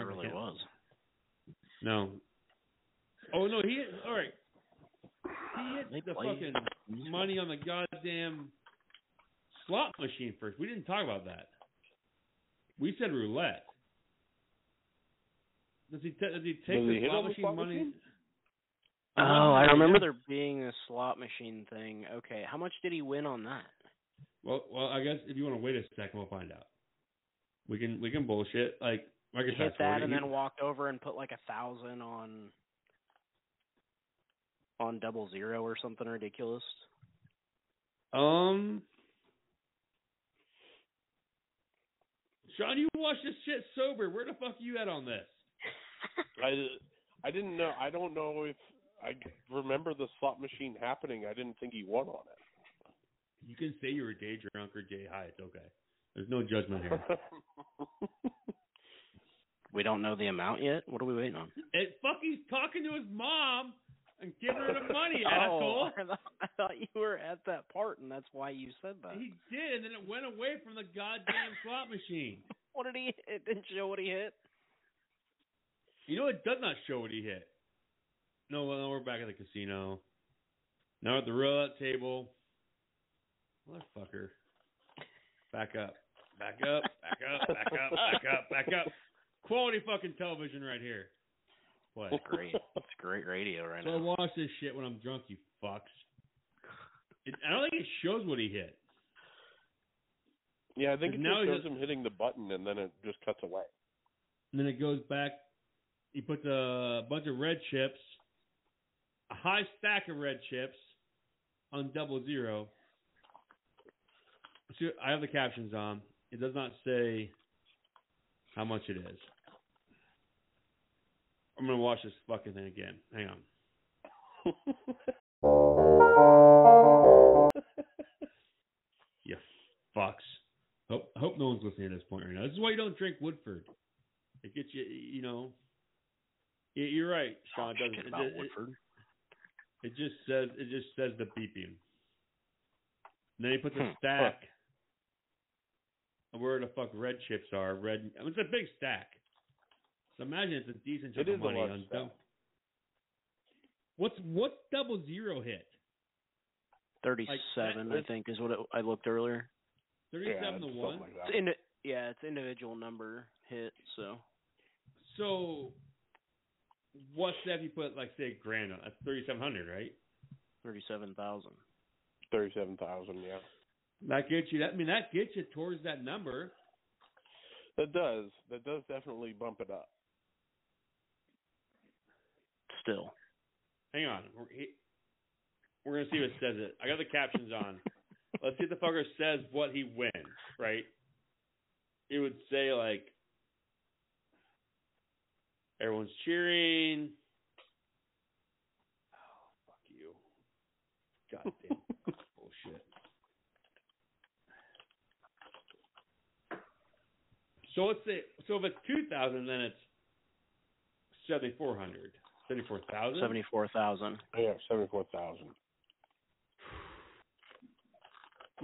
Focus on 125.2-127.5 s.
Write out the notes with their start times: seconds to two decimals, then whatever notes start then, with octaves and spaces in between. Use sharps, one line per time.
125.43 D2
125.76 D#2
126.00 A#4
126.17 D3
126.64 A#3
126.83 D3
127.03 C2
127.34 D3